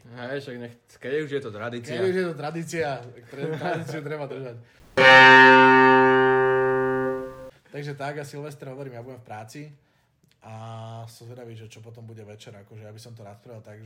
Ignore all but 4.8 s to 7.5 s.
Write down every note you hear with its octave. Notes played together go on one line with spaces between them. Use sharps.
C3 C4